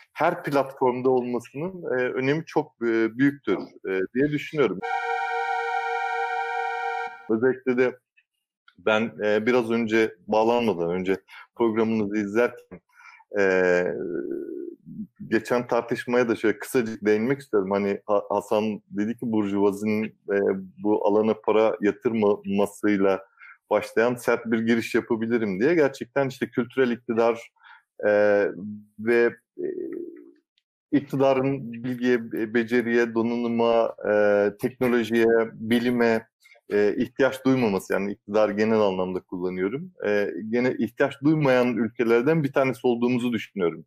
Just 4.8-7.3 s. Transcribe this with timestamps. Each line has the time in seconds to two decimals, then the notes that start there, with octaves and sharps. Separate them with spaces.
4.83 A#4 F#5 G5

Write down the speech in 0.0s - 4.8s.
her platformda olmasının e, önemi çok e, büyüktür e, diye düşünüyorum.